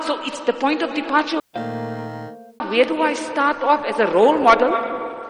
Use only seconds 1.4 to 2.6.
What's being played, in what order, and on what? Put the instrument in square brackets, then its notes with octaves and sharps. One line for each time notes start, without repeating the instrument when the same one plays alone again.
[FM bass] A#2 [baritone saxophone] D#3 [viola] A3 A#3 [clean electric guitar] C5 F5